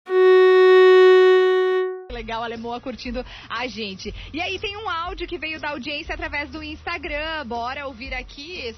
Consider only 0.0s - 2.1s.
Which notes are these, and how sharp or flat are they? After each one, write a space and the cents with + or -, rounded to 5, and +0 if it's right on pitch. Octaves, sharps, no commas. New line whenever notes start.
F#4 +5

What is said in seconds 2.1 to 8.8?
legal, Alemoa curtindo a gente. E aí tem um áudio que veio da audiência através do Instagram. Bora ouvir aqui,